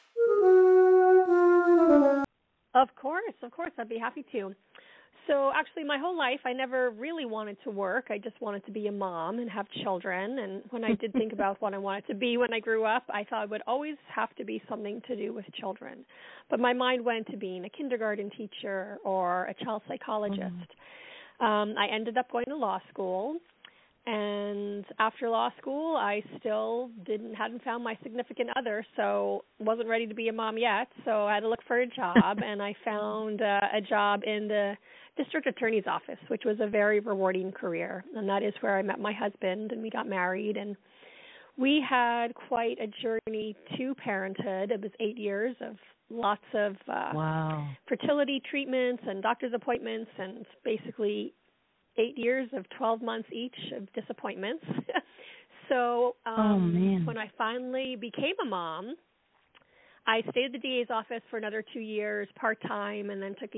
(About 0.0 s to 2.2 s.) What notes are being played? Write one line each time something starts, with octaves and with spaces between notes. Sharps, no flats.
A#4
G#4
F#4
F4
F4
E4
D4
C#4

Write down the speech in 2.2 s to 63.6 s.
Of course, of course. I'd be happy to. So actually my whole life I never really wanted to work. I just wanted to be a mom and have children. And when I did think about what I wanted to be when I grew up, I thought it would always have to be something to do with children. But my mind went to being a kindergarten teacher or a child psychologist. Mm-hmm. Um, I ended up going to law school and after law school i still didn't hadn't found my significant other so wasn't ready to be a mom yet. So i had to look for a job and i found uh, a job in the district attorney's office which was a very rewarding career. And that is where i met my husband and we got married. And we had quite a journey to parenthood. It was eight years of lots of uh, wow. fertility treatments and doctor's appointments and basically eight years of 12 months each of disappointments. so um, oh, when I finally became a mom, I stayed at the DA's office for another two years part-time and then took a